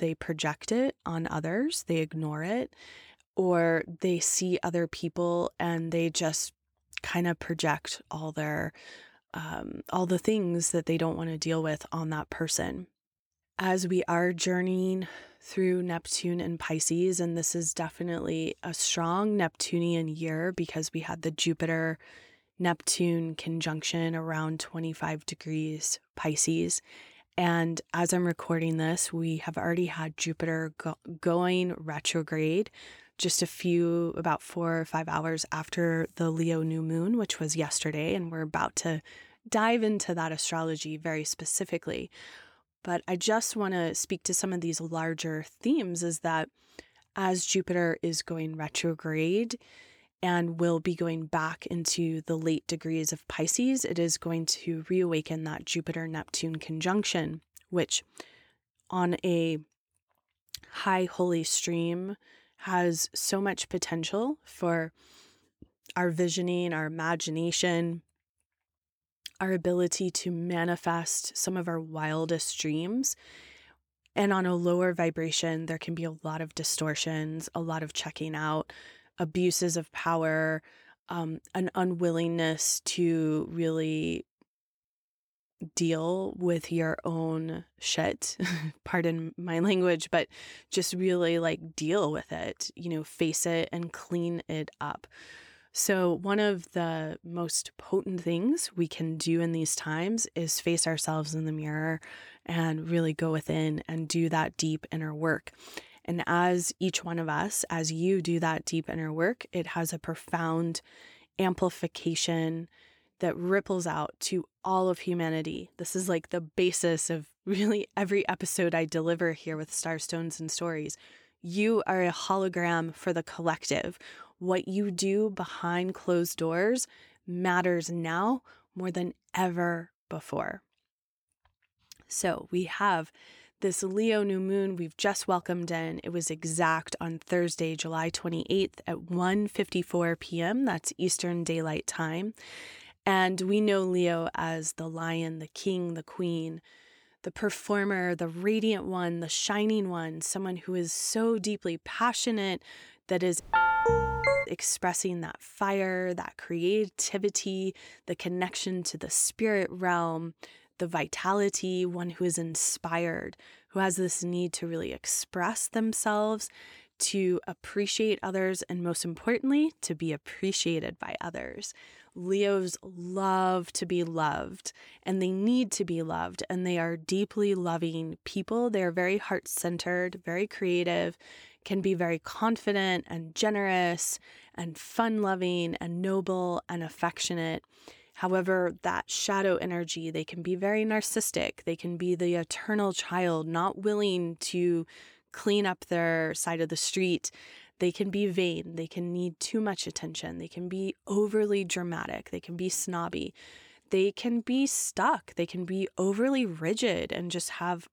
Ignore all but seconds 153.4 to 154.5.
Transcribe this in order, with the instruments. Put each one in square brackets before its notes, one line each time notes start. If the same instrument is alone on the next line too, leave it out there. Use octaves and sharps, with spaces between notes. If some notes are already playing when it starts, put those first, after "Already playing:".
[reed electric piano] A5 F6
[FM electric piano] C2 A#4
C#5 C7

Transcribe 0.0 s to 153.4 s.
they project it on others, they ignore it, or they see other people and they just kind of project all their um, all the things that they don't want to deal with on that person. As we are journeying through Neptune and Pisces, and this is definitely a strong Neptunian year because we had the Jupiter Neptune conjunction around 25 degrees Pisces. And as I'm recording this, we have already had Jupiter go- going retrograde just a few, about four or five hours after the Leo new moon, which was yesterday. And we're about to dive into that astrology very specifically. But I just want to speak to some of these larger themes is that as Jupiter is going retrograde, and will be going back into the late degrees of Pisces, it is going to reawaken that Jupiter Neptune conjunction, which on a high holy stream has so much potential for our visioning, our imagination, our ability to manifest some of our wildest dreams. And on a lower vibration, there can be a lot of distortions, a lot of checking out, abuses of power, um, an unwillingness to really deal with your own shit. Pardon my language, but just really like deal with it, you know, face it and clean it up. So, one of the most potent things we can do in these times is face ourselves in the mirror and really go within and do that deep inner work. And as each one of us, as you do that deep inner work, it has a profound amplification that ripples out to all of humanity. This is like the basis of really every episode I deliver here with Stars, Stones, and Stories. You are a hologram for the collective. What you do behind closed doors matters now more than ever before. So we have this Leo new moon we've just welcomed in. It was exact on Thursday, July 28th at 1:54 p.m. That's Eastern Daylight Time. And we know Leo as the lion, the king, the queen, the performer, the radiant one, the shining one, someone who is so deeply passionate that is